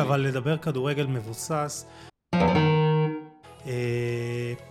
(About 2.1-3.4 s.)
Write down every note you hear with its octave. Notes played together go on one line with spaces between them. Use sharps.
F3
E2
F3
D#3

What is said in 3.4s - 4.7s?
אה,